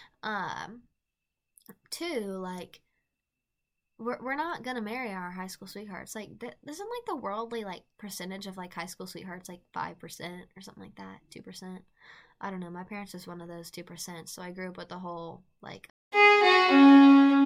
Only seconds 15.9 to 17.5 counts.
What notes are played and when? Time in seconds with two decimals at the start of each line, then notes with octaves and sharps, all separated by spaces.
16.14 G#4
16.43 F#4
16.71 C#4